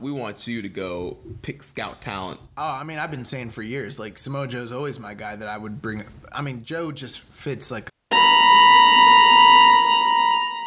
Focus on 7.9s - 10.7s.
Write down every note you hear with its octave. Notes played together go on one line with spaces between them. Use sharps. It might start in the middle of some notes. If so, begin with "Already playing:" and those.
A#5 B5